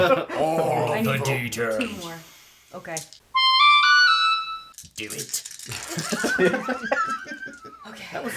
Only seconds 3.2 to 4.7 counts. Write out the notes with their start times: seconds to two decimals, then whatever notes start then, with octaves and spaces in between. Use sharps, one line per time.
3.34 C6
3.59 D6
3.83 F#6
4.07 E6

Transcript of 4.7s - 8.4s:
Do it. Okay.